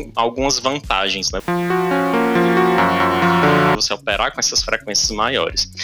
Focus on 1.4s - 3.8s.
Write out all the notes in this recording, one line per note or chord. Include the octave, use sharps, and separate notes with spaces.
F3
F#4
C#4
A#3
F3
F#4
F#2
F#2
F3
D3